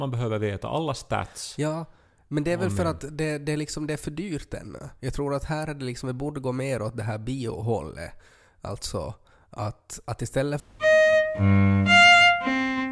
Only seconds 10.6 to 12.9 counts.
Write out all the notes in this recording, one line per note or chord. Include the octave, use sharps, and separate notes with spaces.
D#5
G2
F5
C4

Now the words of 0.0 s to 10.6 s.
man behöver veta, alla stats. Ja, men det är väl för att det, det, är liksom, det är för dyrt ännu. Jag tror att här är det liksom, vi borde gå mer åt det här biohållet. Alltså att, att istället